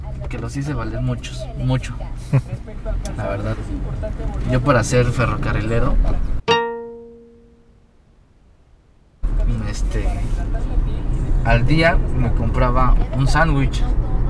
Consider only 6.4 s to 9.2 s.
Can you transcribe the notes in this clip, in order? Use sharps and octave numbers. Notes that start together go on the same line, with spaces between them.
A#3 A#5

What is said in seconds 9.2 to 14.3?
este, al día me compraba un sándwich.